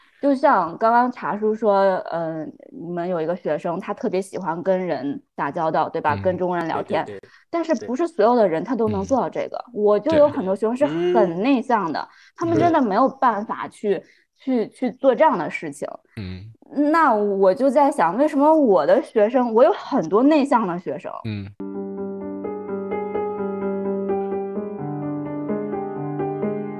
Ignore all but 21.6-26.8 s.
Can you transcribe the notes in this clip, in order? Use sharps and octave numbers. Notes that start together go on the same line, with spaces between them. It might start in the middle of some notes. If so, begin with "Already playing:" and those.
Already playing: G3 D4
G3
G3
D4
G#4
G3
G#4
G#4
G3
G3
G3
G4
G4
G#3
D3
D4
D4
G#3
G4
D3
G4
G#3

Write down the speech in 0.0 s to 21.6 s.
就像刚刚茶叔说，嗯，你们有一个学生，他特别喜欢跟人打交道，对吧？跟中国人聊天，但是不是所有的人他都能做到这个。我就有很多学生是很内向的，他们真的没有办法去去去做这样的事情。嗯，那我就在想，为什么我的学生，我有很多内向的学生，嗯，